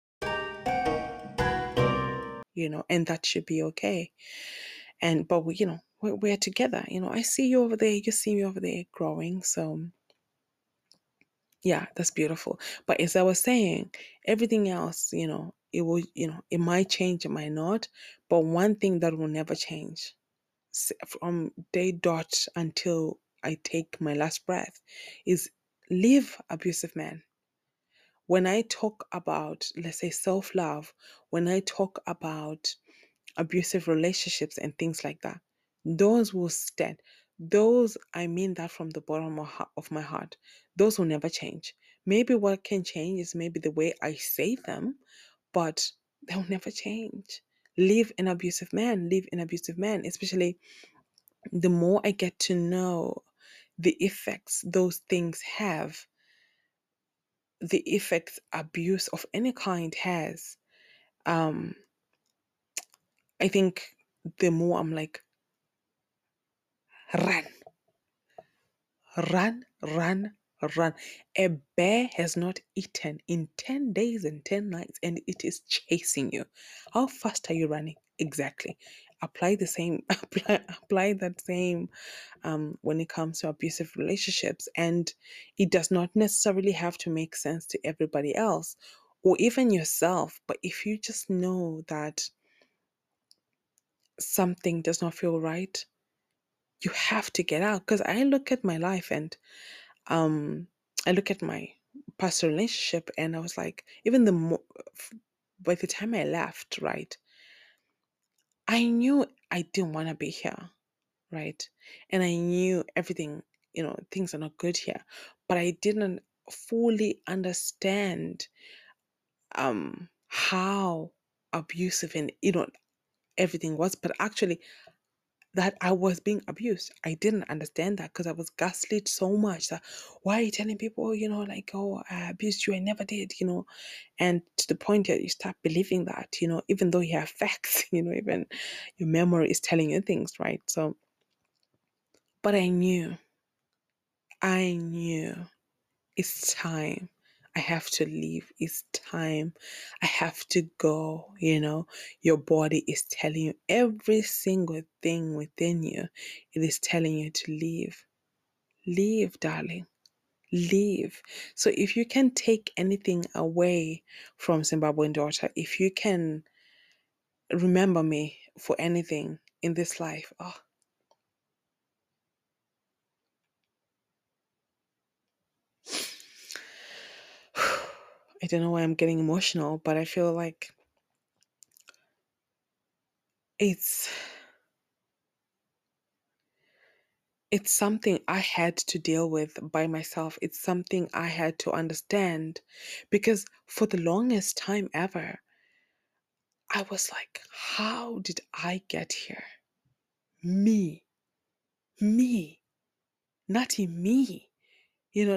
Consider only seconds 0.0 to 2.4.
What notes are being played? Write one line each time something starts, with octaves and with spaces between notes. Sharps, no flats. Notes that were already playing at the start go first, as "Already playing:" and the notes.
G#3 G4 A#5
C4 F#5 G5
A#3 C#4 D#4
E4 F#4 B4 G5 A5 C6
C2 B2 C4 A#4 D5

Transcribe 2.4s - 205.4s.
you know, and that should be okay. And, but we, you know, we're, we're together, you know, I see you over there, you see me over there growing. So, yeah, that's beautiful. But as I was saying, everything else, you know, it will, you know, it might change, it might not. But one thing that will never change from day dot until I take my last breath is leave abusive men. When I talk about, let's say, self love, when I talk about abusive relationships and things like that, those will stand. Those, I mean that from the bottom of my heart. Those will never change. Maybe what can change is maybe the way I say them, but they'll never change. Leave an abusive man, leave an abusive man, especially the more I get to know the effects those things have, the effects abuse of any kind has, um, I think the more I'm like, run, run, run, run. A bear has not eaten in 10 days and 10 nights and it is chasing you. How fast are you running? Exactly. Apply the same, apply, apply that same um, when it comes to abusive relationships. And it does not necessarily have to make sense to everybody else or even yourself. But if you just know that something does not feel right, you have to get out. Because I look at my life and um, I look at my past relationship and I was like, even the mo- by the time I left, right, I knew I didn't want to be here, right, and I knew everything, you know, things are not good here, but I didn't fully understand um how abusive and you know everything was, but actually that I was being abused. I didn't understand that because I was gaslit so much that why are you telling people, you know, like, oh, I abused you, I never did, you know, and to the point that you start believing that, you know, even though you have facts, you know, even your memory is telling you things, right? So, but I knew, I knew it's time. I have to leave. It's time. I have to go. You know, your body is telling you every single thing within you. It is telling you to leave. Leave, darling. Leave. So if you can take anything away from Zimbabwean daughter, if you can remember me for anything in this life, oh, I don't know why I'm getting emotional, but I feel like it's it's something I had to deal with by myself. It's something I had to understand because for the longest time ever, I was like, how did I get here? Me, me, not in me. You know,